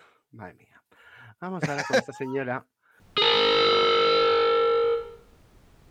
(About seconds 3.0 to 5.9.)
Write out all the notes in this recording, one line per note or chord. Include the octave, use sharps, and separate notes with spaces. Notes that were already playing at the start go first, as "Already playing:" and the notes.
G#4 A#4